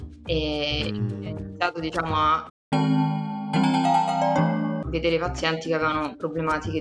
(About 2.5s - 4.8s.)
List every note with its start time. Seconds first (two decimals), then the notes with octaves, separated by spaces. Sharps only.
2.72 D#3 G#3 C4 G5 A5
3.53 E3 G3 C4 G5 A5
3.64 G#5 A#5
3.74 G5 A5
3.84 F5 G5
3.94 G5 A5
4.08 F5 G5
4.22 D5
4.36 E3 A3 D4 C#5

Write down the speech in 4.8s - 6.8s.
vedere pazienti che avevano problematiche